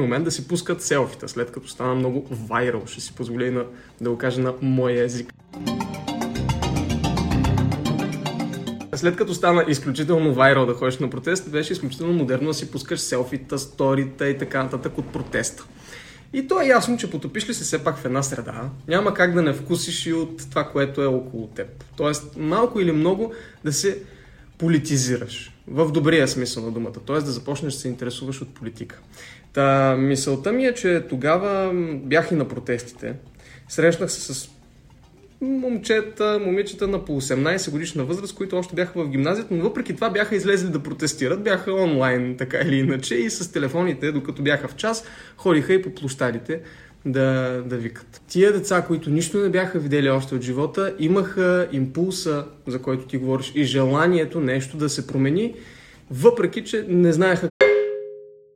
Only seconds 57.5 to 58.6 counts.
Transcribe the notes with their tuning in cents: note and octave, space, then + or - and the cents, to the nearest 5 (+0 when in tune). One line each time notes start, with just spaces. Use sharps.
G#4 +0 C5 +5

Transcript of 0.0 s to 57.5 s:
момент да си пускат селфита, след като стана много вайрал, ще си позволя на, да го кажа на моя език. След като стана изключително вайрал да ходиш на протест, беше изключително модерно да си пускаш селфита, сторита и така нататък от протеста. И то е ясно, че потопиш ли се все пак в една среда, няма как да не вкусиш и от това, което е около теб. Тоест, малко или много да се политизираш. В добрия смисъл на думата. Тоест да започнеш да се интересуваш от политика. Та, мисълта ми е, че тогава бях и на протестите. Срещнах се с момчета, момичета на по 18 годишна възраст, които още бяха в гимназията, но въпреки това бяха излезли да протестират, бяха онлайн, така или иначе, и с телефоните, докато бяха в час, ходиха и по площадите да, да викат. Тия деца, които нищо не бяха видели още от живота, имаха импулса, за който ти говориш, и желанието нещо да се промени въпреки че не знаеха